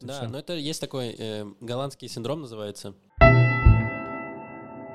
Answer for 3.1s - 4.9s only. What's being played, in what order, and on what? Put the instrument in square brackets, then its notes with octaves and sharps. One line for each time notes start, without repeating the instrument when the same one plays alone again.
[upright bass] B2 [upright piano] E5
[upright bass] A2